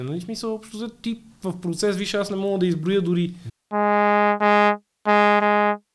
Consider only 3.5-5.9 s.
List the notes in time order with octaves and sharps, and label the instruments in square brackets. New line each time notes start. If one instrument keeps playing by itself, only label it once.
[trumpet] G#3
G#3
G#3
G#3